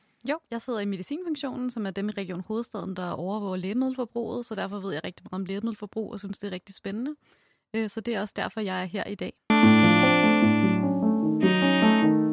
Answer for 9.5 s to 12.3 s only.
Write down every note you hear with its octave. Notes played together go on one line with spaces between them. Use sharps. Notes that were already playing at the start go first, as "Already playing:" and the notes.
Already playing: A3 D4
A2
F3
C4
A3
A2
F#3
C#4
A3
D#3
F#3 D#4
C#4
A3
D#3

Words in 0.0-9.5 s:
Jo, jeg sidder i medicinfunktionen, som er dem i Region Hovedstaden, der overvåger lægemiddelforbruget, så derfor ved jeg rigtig meget om lægemiddelforbrug og synes, det er rigtig spændende. Øh, så det er også derfor, jeg er her i dag